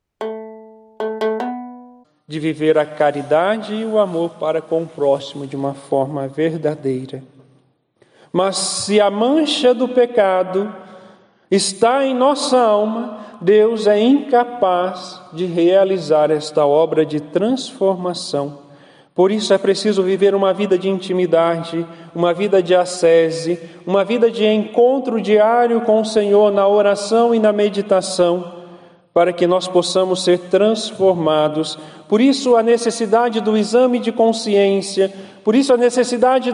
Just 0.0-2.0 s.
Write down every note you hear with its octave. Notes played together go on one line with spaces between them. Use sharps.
A3
A3
A3
B3